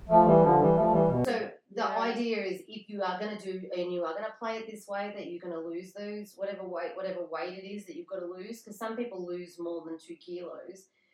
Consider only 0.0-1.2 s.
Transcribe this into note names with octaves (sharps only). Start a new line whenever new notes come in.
F3 A3
E3 G3
D3 F3
E3 G3
F3 A3
E3 G3
B2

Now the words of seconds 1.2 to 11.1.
So the Yeah. idea is, if you are going to do and you are going to play it this way, that you're going to lose those whatever weight, whatever weight it is that you've got to lose. Because some people lose more than two kilos.